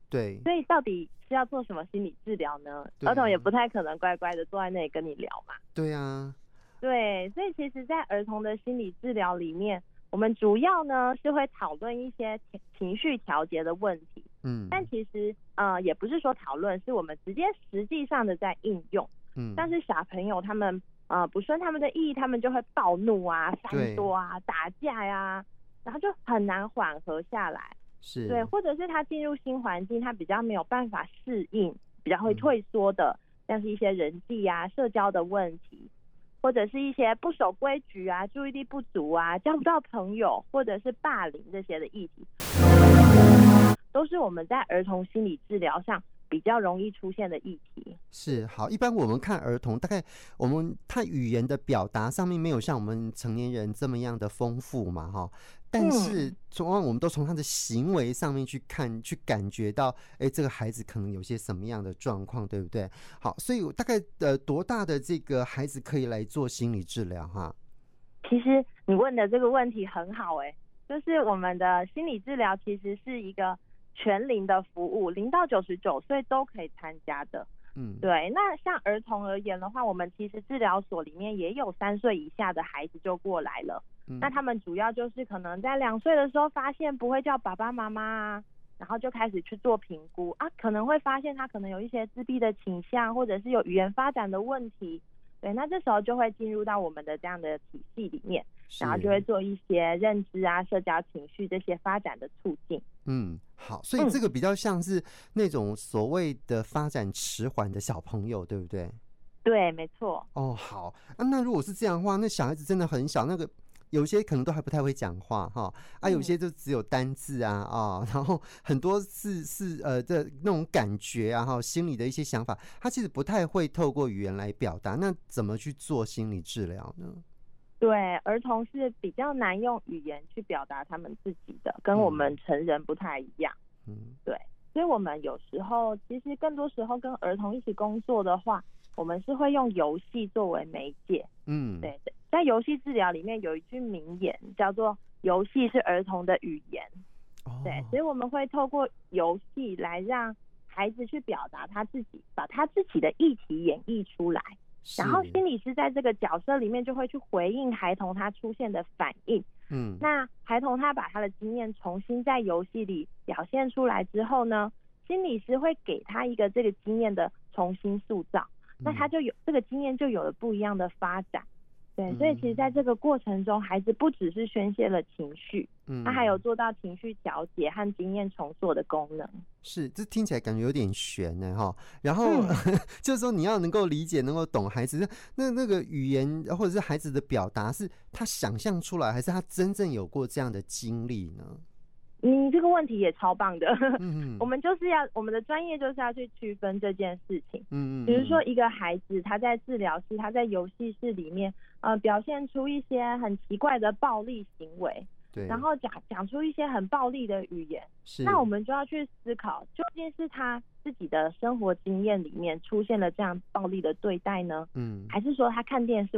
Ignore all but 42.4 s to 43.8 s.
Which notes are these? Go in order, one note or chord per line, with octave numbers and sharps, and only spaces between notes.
F2 D3 F3 B3 F4
A2 G#3 B3